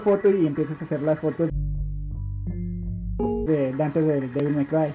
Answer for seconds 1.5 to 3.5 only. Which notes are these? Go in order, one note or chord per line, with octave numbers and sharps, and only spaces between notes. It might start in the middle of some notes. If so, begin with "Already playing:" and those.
Already playing: G1 D3
G1
G2
F3
G#1
A#3 G#4